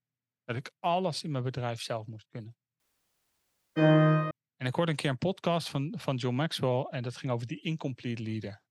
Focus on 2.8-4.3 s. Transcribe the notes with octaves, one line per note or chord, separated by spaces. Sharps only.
A#2 D#3 C5 D#5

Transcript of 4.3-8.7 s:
En ik hoorde een keer een podcast van, van John Maxwell en dat ging over die incomplete leader.